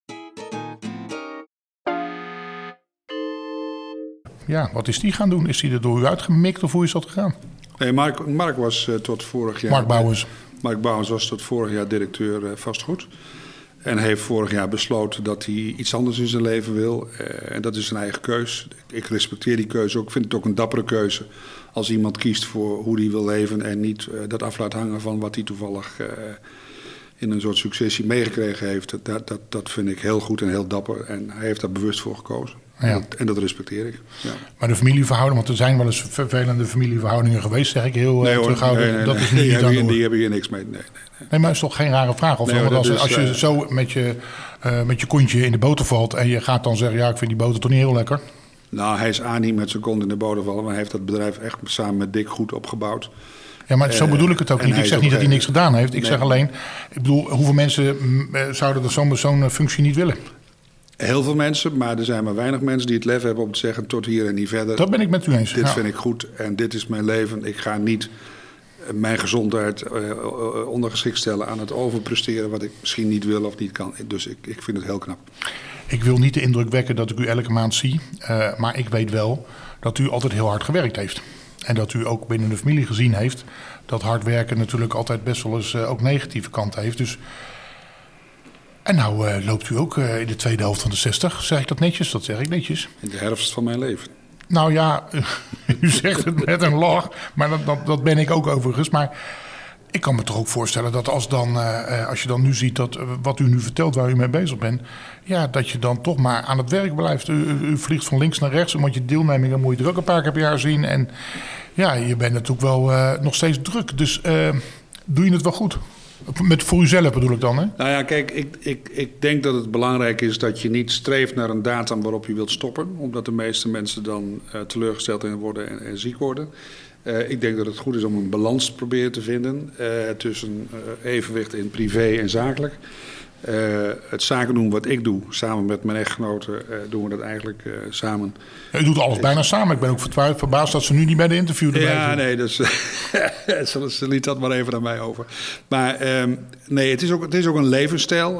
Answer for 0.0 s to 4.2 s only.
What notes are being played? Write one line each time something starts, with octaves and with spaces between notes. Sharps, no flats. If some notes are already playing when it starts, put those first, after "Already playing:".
E4 G#4 E5
A4 A#4 C#5 D#5
A#2 D#3 D#4 A4 G#5
A2 F3 B3 C4 E4
C#4 D#4 G4 A#4 C#5 D#5
F3 B3 D4 F4 G#4 F5
D#4 A4 C5 A5 C6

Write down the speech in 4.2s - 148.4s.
ja, wat is die gaan doen? Is hij er door u uitgemikt of hoe is dat gegaan? Nee, Mark, Mark was tot vorig jaar... Mark Bouwens. Mark Bouwens was tot vorig jaar directeur vastgoed. En heeft vorig jaar besloten dat hij iets anders in zijn leven wil. Uh, en dat is zijn eigen keus. Ik respecteer die keuze ook. Ik vind het ook een dappere keuze. Als iemand kiest voor hoe hij wil leven. En niet uh, dat af laat hangen van wat hij toevallig uh, in een soort successie meegekregen heeft. Dat, dat, dat vind ik heel goed en heel dapper. En hij heeft daar bewust voor gekozen. Ja. En, dat, respecteer ik. Ja. Maar de familieverhouding, want er zijn wel eens vervelende familieverhoudingen geweest, zeg ik heel nee, terughoudend. Nee, nee, dat is niet die, heb je, die heb je niks mee. Nee, nee, nee. maar het is toch geen rare vraag? Of als, is, als je uh, zo met je, uh, met je kontje in de boter valt en je gaat dan zeggen: Ja, ik vind die boter toch niet heel lekker. Nou, hij is aan niet met zijn kont in de boter vallen, maar hij heeft dat bedrijf echt samen met Dick goed opgebouwd. Ja, maar zo bedoel ik het ook niet. Ik zeg niet dat hij niks gedaan heeft. Ik zeg alleen, ik bedoel, hoeveel mensen zouden dat zo'n zo'n functie niet willen? Heel veel mensen, maar er zijn maar weinig mensen die het lef hebben om te zeggen tot hier en niet verder. Dat ben ik met u eens. Dit ja. vind ik goed en dit is mijn leven. Ik ga niet mijn gezondheid uh, ondergeschikt stellen aan het overpresteren wat ik misschien niet wil of niet kan. Dus ik, ik vind het heel knap. Ik wil niet de indruk wekken dat ik u elke maand zie, uh, maar ik weet wel dat u altijd heel hard gewerkt heeft. En dat u ook binnen de familie gezien heeft dat hard werken natuurlijk altijd best wel eens ook negatieve kanten heeft. Dus en nou uh, loopt u ook uh, in de tweede helft van de 60. Zeg ik dat netjes? Dat zeg ik netjes. In de herfst van mijn leven. Nou ja, u zegt het met een lach. Maar dat, dat, dat ben ik ook overigens. Maar ik kan me toch ook voorstellen dat als, dan, uh, als je dan nu ziet dat wat u nu vertelt waar u mee bezig bent, ja, dat je dan toch maar aan het werk blijft. U, u vliegt van links naar rechts, omdat je deelnemingen moet je er ook een paar keer per jaar zien. En ja, je bent natuurlijk wel nog steeds druk. Dus doe je het wel goed? Met voor uzelf bedoel ik dan, hè? Nou ja, kijk, ik, ik, ik denk dat het belangrijk is dat je niet streeft naar een datum waarop je wilt stoppen. Omdat de meeste mensen dan uh, teleurgesteld in worden en, ziek worden. Uh, ik denk dat het goed is om een balans te proberen te vinden uh, tussen evenwicht in privé en zakelijk. Uh, het zaken doen wat ik doe, samen met mijn echtgenote, uh, doen we dat eigenlijk uh, samen. U doet alles bijna samen. Ik ben ook verbaasd dat ze nu niet bij de interview erbij Ja, nee, dus ze, ze liet dat maar even aan mij over. Maar um, nee, het is ook, het is ook een levensstijl.